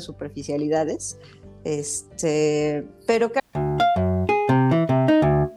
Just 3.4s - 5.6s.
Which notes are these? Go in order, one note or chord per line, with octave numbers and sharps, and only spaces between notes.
D2
F5
F#2
G#4
C3
E3
C3
D#4
D2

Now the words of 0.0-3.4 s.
de superficialidades, este, pero que